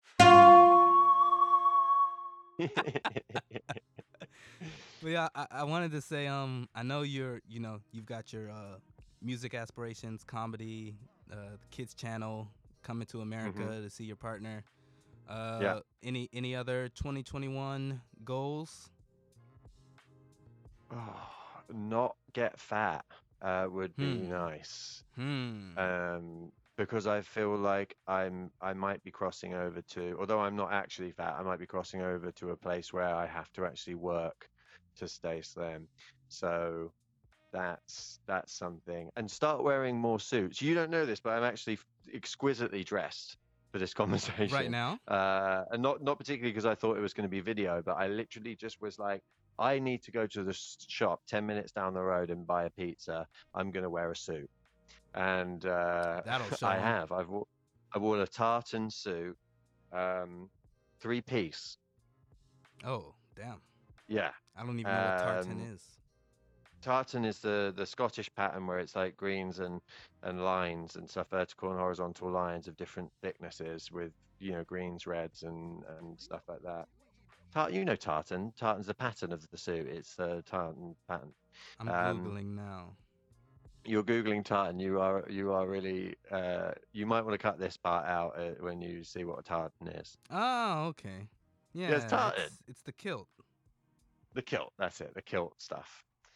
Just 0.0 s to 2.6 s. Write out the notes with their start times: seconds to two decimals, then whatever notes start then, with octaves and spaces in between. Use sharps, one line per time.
0.20 F4 C#6